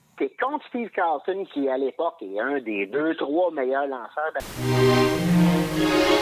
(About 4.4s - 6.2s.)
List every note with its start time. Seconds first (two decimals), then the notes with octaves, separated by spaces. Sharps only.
4.54 B2 D#4 G4 C6
5.11 D#3 F3
5.66 D#4 F4 F#4 G#4 C#5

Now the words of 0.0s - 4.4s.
t'es contre Steve Carlton, qui à l'époque est un des deux, trois meilleurs lanceurs dans